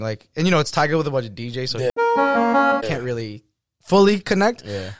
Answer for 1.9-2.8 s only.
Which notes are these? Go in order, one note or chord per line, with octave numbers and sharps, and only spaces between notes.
A#4
C#4
A#3
C#4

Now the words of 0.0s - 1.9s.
like, and you know it's Tyga with a bunch of DJs, so Yeah.